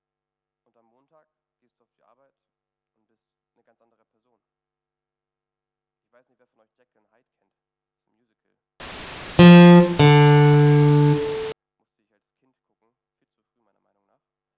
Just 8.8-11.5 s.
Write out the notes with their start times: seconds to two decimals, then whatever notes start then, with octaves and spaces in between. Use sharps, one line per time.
9.39 F3
9.99 D3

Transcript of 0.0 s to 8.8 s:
Und am Montag gehst du auf die Arbeit und bist eine ganz andere Person. Ich weiß nicht, wer von euch Jekyll and Hyde kennt. Das ist ein Musical.